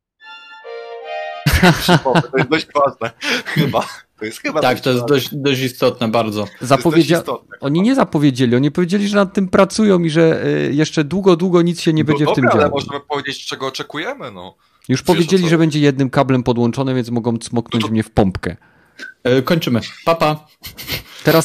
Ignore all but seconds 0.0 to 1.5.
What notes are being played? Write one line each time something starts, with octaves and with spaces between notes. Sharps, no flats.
A5 F6 A6
A#4 C5 D5 F5
D#5 F5 G5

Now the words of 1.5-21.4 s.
to jest dość ważne, chyba. To jest chyba tak, to jest dość, dość istotne bardzo. Zapowiedzia... Istotne, oni nie zapowiedzieli, oni powiedzieli, że nad tym pracują i że y, jeszcze długo, długo nic się nie no będzie dobra, w tym działo. ale możemy powiedzieć, czego oczekujemy. No. Już Wiesz powiedzieli, że będzie jednym kablem podłączone, więc mogą smoknąć no to... mnie w pompkę. E, kończymy. Papa. Pa. Teraz